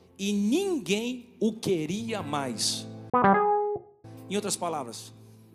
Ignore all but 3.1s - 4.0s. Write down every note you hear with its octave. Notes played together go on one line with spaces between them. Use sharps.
B3
G3
G#4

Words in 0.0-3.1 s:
e ninguém o queria mais.